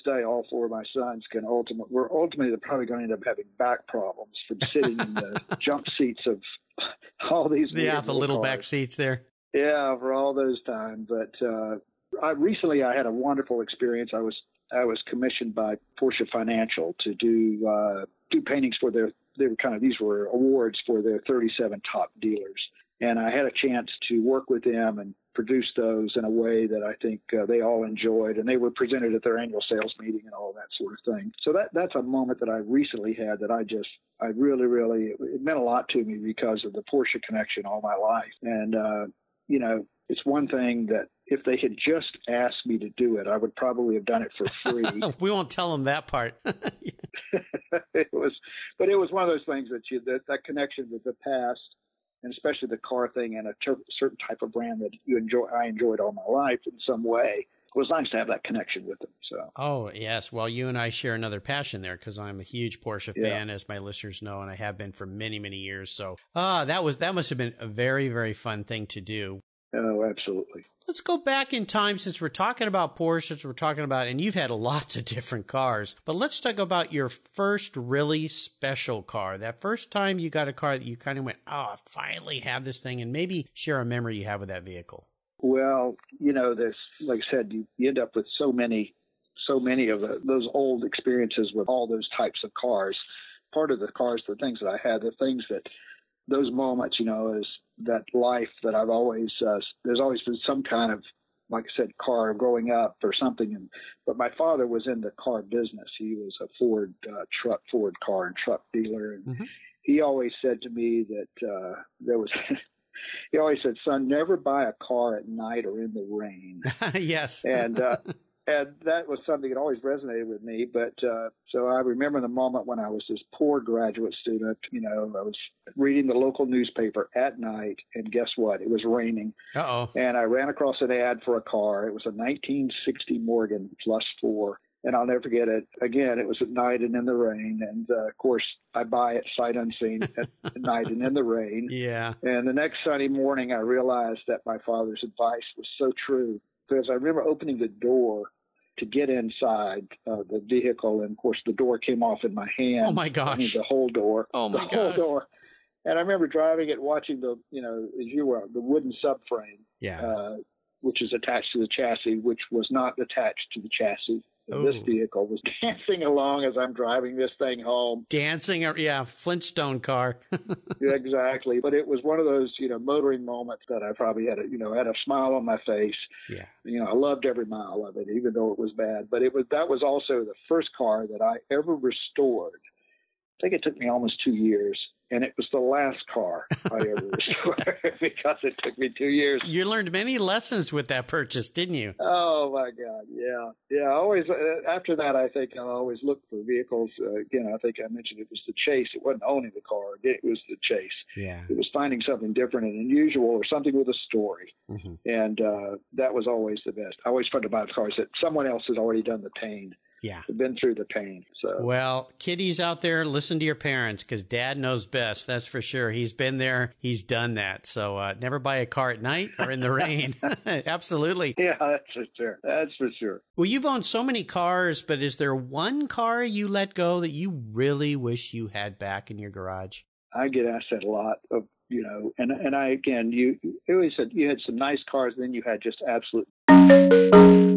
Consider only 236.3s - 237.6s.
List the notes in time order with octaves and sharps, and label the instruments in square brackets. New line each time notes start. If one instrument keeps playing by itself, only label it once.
[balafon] F#3 C#4
C#5
A#4
F#3 C#4 G#4